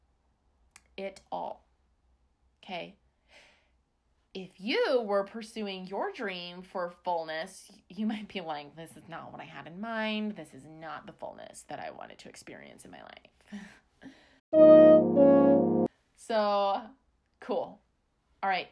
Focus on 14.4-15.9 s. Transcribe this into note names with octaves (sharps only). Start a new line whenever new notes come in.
G#2 F3 A#3 D#4 D#5
C#4 C#5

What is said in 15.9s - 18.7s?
so, cool. All right.